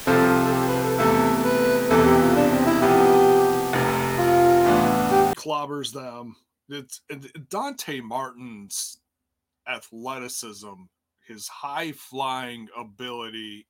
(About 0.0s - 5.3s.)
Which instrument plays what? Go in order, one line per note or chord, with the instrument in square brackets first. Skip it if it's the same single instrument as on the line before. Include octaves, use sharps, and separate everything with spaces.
[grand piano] C2 C3 F3 C4 F4 [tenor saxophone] A4
[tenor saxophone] A4
G4
B4
A4
[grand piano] E2 C3 E3 A3 E4 [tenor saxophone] A4
[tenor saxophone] B4
[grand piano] E1 E2 C3 E3 [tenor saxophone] A4
[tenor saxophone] G4
F4
D4
C4
E4
[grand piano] C3 F3 B3 [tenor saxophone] G4
[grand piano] F1 F2 C3
[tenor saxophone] F4
[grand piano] A2 E3 B3 D4
[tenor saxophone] G4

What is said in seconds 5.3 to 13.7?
clobbers them. It's Dante Martin's athleticism, his high flying ability